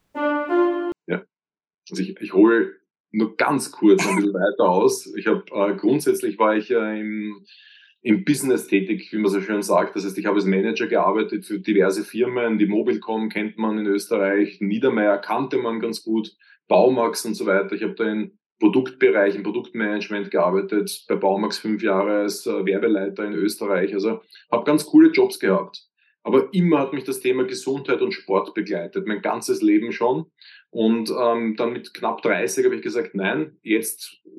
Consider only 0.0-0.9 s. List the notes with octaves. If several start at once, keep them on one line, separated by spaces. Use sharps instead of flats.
D4
F4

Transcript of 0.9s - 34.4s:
Ja, also ich, ich hole nur ganz kurz ein bisschen weiter aus. Ich habe äh, grundsätzlich war ich ja im im Business tätig, wie man so schön sagt. Das heißt, ich habe als Manager gearbeitet für diverse Firmen. Die Mobilcom kennt man in Österreich, Niedermeyer kannte man ganz gut, Baumax und so weiter. Ich habe da in Produktbereich, im Produktmanagement gearbeitet, bei Baumax fünf Jahre als äh, Werbeleiter in Österreich. Also habe ganz coole Jobs gehabt. Aber immer hat mich das Thema Gesundheit und Sport begleitet, mein ganzes Leben schon. Und ähm, dann mit knapp 30 habe ich gesagt, nein, jetzt,